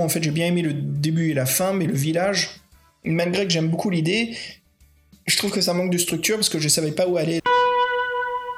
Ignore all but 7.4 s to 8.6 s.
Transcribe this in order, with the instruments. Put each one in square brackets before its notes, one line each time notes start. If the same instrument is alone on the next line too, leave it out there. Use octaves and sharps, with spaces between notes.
[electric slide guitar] B4